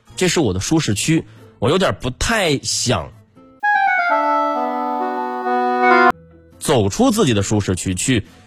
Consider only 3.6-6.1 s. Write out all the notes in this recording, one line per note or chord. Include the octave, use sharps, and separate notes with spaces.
G#5
G5
F#5
F5
D4 E5
B3
F#4
B3
F#5
F4 F5